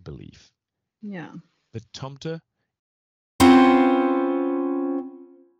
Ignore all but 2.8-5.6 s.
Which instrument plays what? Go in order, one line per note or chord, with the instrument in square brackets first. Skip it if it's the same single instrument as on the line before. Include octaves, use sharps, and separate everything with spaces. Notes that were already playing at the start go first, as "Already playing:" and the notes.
[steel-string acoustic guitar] C4 C#4 F4 B4 C5 F#5